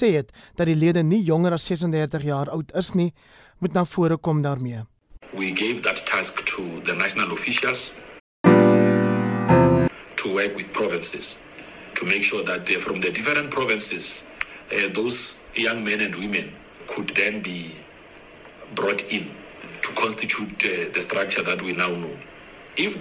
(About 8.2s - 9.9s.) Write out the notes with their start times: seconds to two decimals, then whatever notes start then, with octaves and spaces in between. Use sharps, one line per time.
8.44 A#2 G3 B3 D4
9.49 E2 C3 F3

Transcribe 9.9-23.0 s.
to work with provinces to make sure that uh, from the different provinces uh, those young men and women could then be brought in to constitute uh, the structure that we now know. If